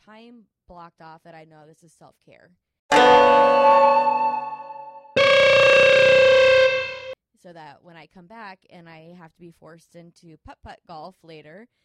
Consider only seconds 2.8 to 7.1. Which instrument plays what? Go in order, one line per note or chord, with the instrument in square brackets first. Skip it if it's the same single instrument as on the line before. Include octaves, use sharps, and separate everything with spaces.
[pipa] D3 F3 B3 [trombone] C#5 [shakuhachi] A5
[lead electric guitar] C5 C#5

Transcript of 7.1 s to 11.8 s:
So that when I come back and I have to be forced into putt putt golf later,